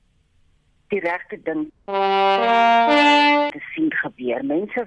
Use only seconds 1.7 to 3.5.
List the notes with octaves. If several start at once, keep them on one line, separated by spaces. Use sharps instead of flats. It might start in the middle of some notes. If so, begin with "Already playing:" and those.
G3
A#3
D4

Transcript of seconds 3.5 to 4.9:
te sien gebeur. Mense